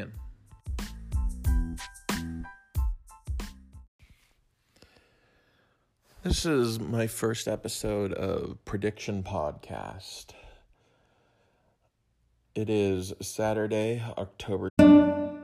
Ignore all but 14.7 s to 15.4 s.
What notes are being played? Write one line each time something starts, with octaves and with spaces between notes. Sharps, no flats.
D4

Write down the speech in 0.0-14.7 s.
in. This is my first episode of Prediction Podcast. It is Saturday, October